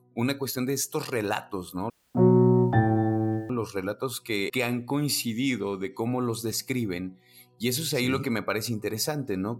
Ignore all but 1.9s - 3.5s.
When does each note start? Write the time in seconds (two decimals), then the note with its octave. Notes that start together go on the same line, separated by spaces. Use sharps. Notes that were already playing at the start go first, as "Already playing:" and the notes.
2.15 B2 F#3 F#4
2.73 A2 G5 A6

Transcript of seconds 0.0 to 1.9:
una cuestión de estos relatos, ¿no?